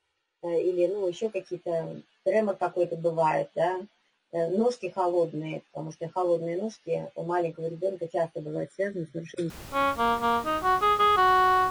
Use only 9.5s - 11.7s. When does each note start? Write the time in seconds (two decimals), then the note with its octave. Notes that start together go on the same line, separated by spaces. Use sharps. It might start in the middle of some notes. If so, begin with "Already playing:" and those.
9.74 C#4
9.98 A#3
10.21 A#3
10.45 D#4
10.63 F#4
10.82 G#4
10.99 G#4
11.17 F#4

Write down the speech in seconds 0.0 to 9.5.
или ну, еще какие-то тремор какой-то бывает, да, э, ножки холодные, потому что холодные ножки у маленького ребенка часто бывают связаны с нарушением